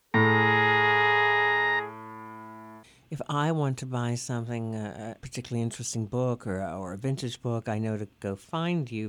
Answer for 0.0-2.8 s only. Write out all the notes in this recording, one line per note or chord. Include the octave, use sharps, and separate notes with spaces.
A2 G#4 A#5